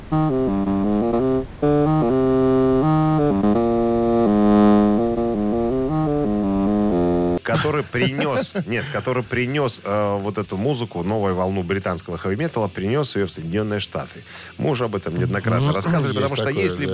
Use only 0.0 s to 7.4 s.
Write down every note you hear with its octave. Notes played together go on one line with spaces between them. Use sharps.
D#3
C3
G2
G2
G#2
A#2
A#2
C3
D3
D#3
A#2
C3
D#3
D3
G2
G#2
A#2
G#2
A#2
A#2
G#2
A#2
C3
D#3
D3
G#2
G2
G#2
F2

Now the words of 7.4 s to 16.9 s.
Который принес, нет, который принес э, вот эту музыку, новую волну британского хэви-металла, принес ее в Соединенные Штаты. Мы уже об этом неоднократно рассказывали, есть потому что такое, если да.